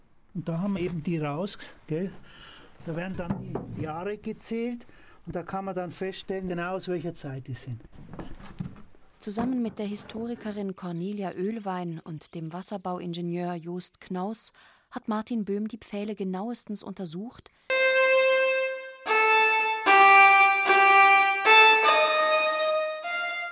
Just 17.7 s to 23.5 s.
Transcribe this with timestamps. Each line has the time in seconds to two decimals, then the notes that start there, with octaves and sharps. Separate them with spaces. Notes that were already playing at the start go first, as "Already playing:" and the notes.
Already playing: C5
19.07 A4
19.86 G4
20.66 G4
21.45 A4
21.84 D#5
23.04 F5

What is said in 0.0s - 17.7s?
Und da haben wir eben die raus, gell? Da werden dann die Jahre gezählt und da kann man dann feststellen, genau aus welcher Zeit die sind. Zusammen mit der Historikerin Cornelia Ölwein und dem Wasserbauingenieur Jost Knaus hat Martin Böhm die Pfähle genauestens untersucht,